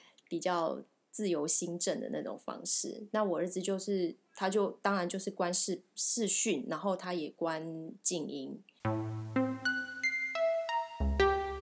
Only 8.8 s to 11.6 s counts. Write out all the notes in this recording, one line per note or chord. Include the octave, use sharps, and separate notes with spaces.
A2
C4
F#6
C7
E5
A#5
C#2
G4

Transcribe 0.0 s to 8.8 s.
比较自由新政的那种方式。那我儿子就是，他就当然就是关视视讯，然后他也关静音，